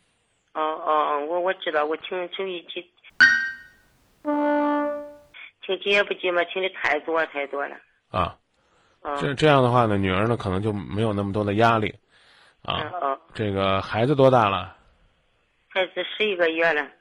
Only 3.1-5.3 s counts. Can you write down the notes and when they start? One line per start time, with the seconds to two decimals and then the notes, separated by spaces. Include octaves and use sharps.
3.20 F#6 G6 A#6
4.27 D4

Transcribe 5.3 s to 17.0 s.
听节不急嘛听的太多太多了。啊，啊，这这样的话呢，女儿呢可能就没有那么多的压力，啊，哦，这个孩子多大了？孩子十一个月了。